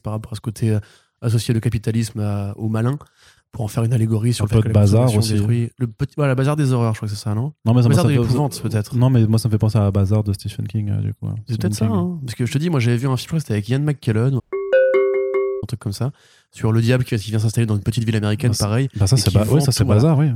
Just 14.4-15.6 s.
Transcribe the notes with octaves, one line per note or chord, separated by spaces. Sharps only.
G4
C5
G4
G4
G4